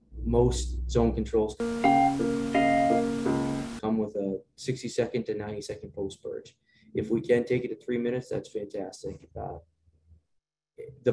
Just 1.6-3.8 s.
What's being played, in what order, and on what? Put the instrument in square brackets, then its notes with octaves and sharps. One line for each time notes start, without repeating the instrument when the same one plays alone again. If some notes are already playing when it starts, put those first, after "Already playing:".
Already playing: [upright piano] A#3
[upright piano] C#3 [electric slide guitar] F5 G5
[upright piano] A#3
[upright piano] C#3 [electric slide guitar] D#5 F5
[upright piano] A#3
C#2